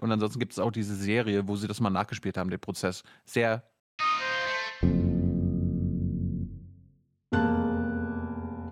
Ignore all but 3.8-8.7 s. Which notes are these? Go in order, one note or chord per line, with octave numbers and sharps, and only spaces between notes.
D#4 F4 D#6
C5
A3
F#1 F2
F1 E2 G#3 A#3 A5 F#6